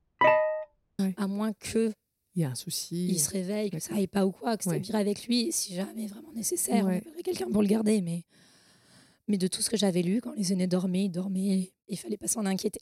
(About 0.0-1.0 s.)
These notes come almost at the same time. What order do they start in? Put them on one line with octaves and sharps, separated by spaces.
B5 D#5 A5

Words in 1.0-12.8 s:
À moins que Il y a un souci. il se réveille, que ça aille pas ou quoi, que ça vire avec lui, si jamais vraiment nécessaire, on appellerait quelqu'un pour le garder. Mais, mais de tout ce que j'avais lu, quand les aînés dormaient, ils dormaient, il fallait pas s'en inquiéter.